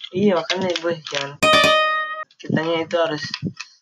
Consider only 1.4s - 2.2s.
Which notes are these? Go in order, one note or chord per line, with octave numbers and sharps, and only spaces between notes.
D#5
D5
D#5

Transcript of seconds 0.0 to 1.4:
Iya makanya boy jangan.